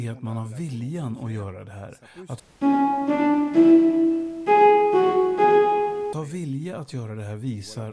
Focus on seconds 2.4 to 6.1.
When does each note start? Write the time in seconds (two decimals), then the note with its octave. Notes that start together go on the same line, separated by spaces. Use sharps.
2.62 C#4
3.08 D4
3.54 E4
4.47 G#4
4.93 F#4
5.39 G#4